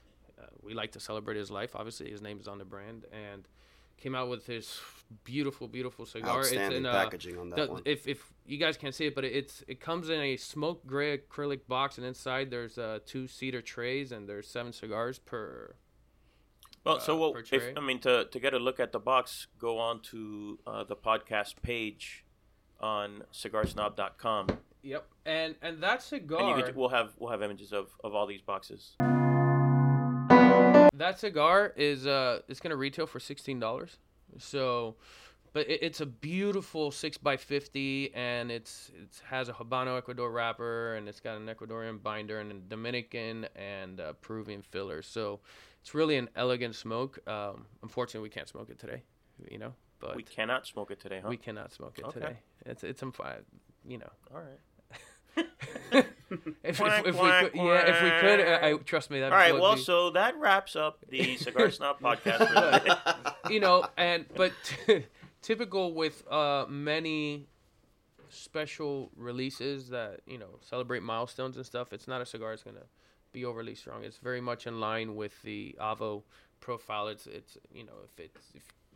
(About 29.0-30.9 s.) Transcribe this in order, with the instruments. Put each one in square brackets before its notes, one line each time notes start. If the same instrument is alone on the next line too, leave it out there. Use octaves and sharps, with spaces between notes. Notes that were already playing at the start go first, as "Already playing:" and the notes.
Already playing: [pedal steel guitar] C#3 G#3 B3 F4
[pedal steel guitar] F#3 C#4 F4 B4 D5 [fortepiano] B3
[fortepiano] D4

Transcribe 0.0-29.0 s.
uh, we like to celebrate his life. Obviously, his name is on the brand. And came out with this beautiful, beautiful cigar. Outstanding in, uh, packaging on that the- one. If, if you guys can't see it, but it's it comes in a smoke gray acrylic box, and inside there's uh, two cedar trays, and there's seven cigars per. Well, so uh, what, per if. I mean to to get a look at the box, go on to uh, the podcast page on cigarsnob.com, Yep. And and that cigar. and could, we'll have we'll have images of, of all these boxes.